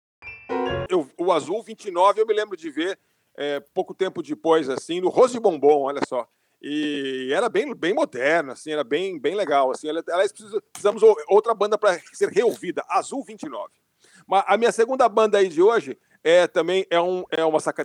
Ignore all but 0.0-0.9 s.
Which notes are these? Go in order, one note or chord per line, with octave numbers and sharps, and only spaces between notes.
D7 E7
C4 F#4 A#4 B4
F1 F4 C#5 G#6 F7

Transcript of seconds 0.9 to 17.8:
Eu, o Azul 29 eu me lembro de ver é, pouco tempo depois, assim, no Rose Bombom, olha só. E era bem, bem moderno, assim, era bem, bem legal. Assim, aliás, precisa- precisamos ou- outra banda para ser reouvida, Azul 29. Mas a minha segunda banda aí de hoje é também é, um, é uma saca,